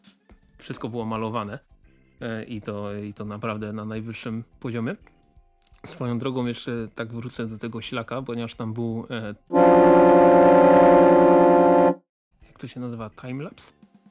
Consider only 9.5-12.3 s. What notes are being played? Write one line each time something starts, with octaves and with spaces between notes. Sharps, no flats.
F3 F#3 C#4 D4 F4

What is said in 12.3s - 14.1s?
jak to się nazywa, timelapse,